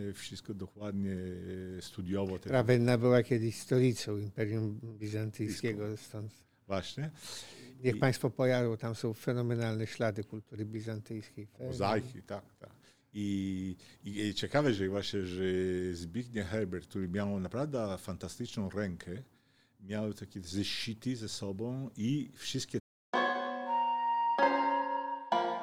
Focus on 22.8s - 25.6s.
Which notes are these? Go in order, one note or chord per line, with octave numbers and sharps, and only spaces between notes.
B3 C5 C#5
A#5
C#4 C5
F3 A#3 B5